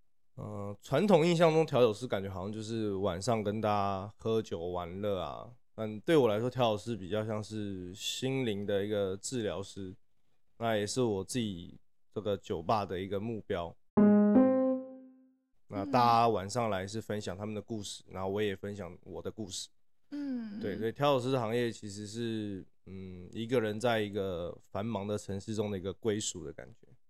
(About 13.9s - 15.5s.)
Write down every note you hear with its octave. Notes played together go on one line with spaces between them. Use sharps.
G#3
C4